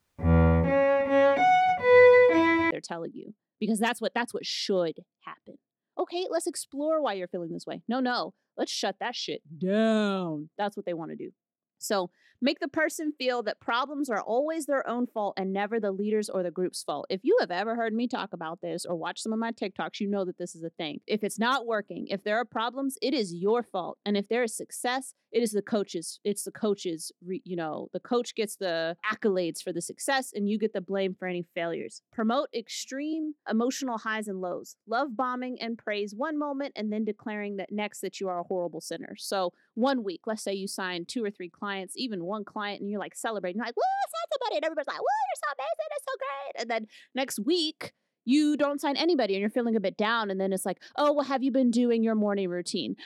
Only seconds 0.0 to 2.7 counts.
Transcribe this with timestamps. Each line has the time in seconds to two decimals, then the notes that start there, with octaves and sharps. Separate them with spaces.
0.21 E2
0.67 C#4
1.08 C#4
1.40 F#5
1.81 B4
2.33 E4